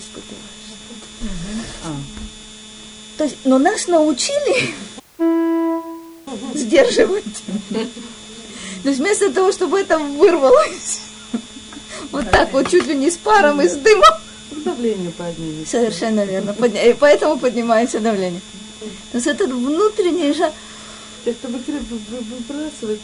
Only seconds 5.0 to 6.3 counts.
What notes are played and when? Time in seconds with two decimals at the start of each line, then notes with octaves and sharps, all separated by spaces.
5.20 E4